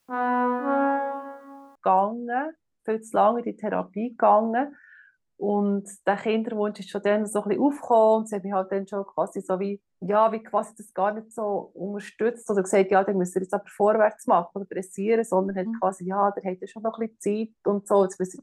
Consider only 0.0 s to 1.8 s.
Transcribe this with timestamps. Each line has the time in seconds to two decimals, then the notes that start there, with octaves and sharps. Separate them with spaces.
0.10 B3
0.62 C#4